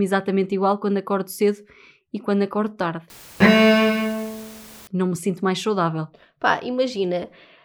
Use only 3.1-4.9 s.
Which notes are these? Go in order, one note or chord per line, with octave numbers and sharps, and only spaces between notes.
A3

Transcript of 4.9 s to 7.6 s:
Não me sinto mais saudável. Pá, imagina,